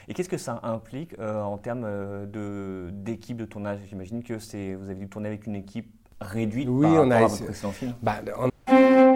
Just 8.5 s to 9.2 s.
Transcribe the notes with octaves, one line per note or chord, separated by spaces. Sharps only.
C4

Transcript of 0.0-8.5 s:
Et qu'est-ce que ça implique en termes d'équipe de, de tournage? J'imagine que vous avez dû tourner avec une équipe réduite oui, par on a film bah, on